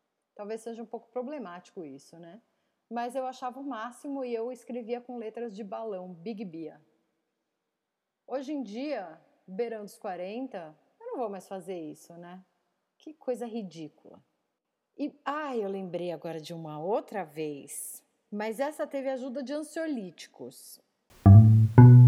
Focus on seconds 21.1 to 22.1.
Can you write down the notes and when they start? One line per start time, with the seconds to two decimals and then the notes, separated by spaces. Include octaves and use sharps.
21.26 G2
21.35 A2
21.78 B2